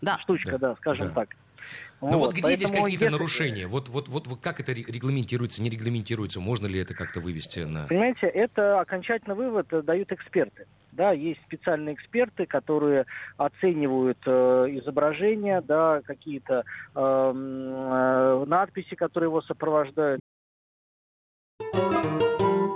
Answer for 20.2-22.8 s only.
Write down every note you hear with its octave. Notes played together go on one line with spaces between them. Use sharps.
A4
G3 F#4 C#5
E4 F4 D#5
D#3
A#4
F3 G3